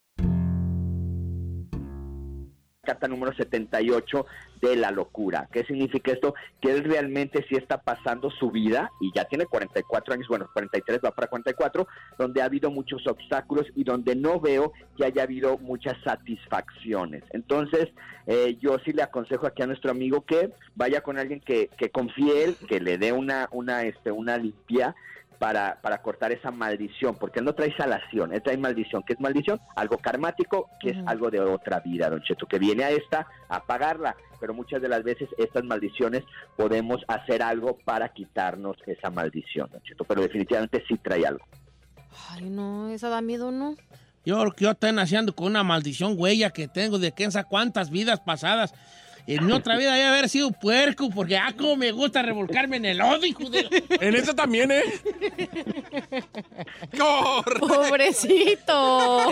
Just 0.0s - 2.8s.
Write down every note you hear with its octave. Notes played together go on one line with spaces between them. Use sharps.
F2 C3
C#2